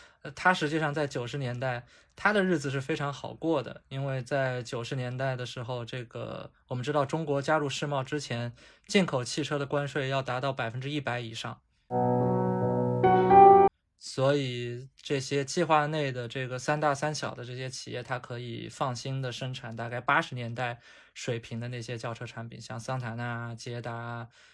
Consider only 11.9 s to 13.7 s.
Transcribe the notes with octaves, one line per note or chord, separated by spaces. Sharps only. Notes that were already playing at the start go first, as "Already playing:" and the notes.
Already playing: B2 F#3
F#3
B2
F#3 F#4 F#5
G4 G5
F#3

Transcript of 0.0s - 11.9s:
呃，它实际上在九十年代，它的日子是非常好过的。因为在九十年代的时候，这个我们知道，中国加入世贸之前，进口汽车的关税要达到百分之一百以上，